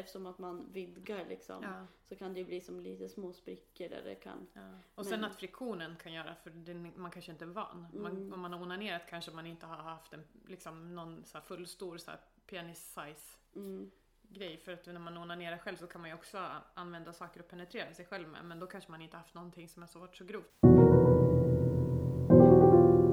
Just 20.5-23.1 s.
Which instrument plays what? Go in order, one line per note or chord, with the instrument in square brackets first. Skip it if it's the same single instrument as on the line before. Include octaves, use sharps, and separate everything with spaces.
[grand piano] F1 E2 B2 F#3 F#4
A#4
B4
B4
E2 B2 F#3 C5
G4
F#4
G4
F4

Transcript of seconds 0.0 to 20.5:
eftersom att man vidgar liksom Ja. så kan det ju bli som lite små sprickor där det kan, Ja. Och sen Men- att friktionen kan göra, för den, man kanske inte är van. Man, Mm. om man har onanerat kanske man inte har haft en, liksom, någon så här fullstor så här penis-size mm, grej. För att när man onanerar själv så kan man ju också använda saker att penetrera sig själv med. Men då kanske man inte haft någonting som har så varit så grovt.